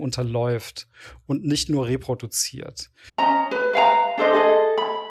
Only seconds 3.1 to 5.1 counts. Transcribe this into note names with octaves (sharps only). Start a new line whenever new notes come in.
C#4 D#5 A#5
B4
B4 F5 F#5 A#5
D4 A4 C5 D#5
G#4 A4 D#5
B5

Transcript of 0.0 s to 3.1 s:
unterläuft und nicht nur reproduziert.